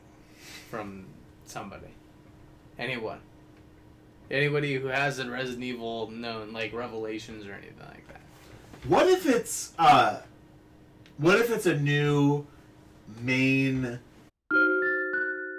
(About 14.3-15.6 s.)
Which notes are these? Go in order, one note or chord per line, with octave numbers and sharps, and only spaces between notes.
D#4 F#4 C5 F6
A6
F#6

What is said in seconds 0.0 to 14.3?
from somebody. Anyone. Anybody who has a Resident Evil known like revelations or anything like that. What if it's uh what if it's a new main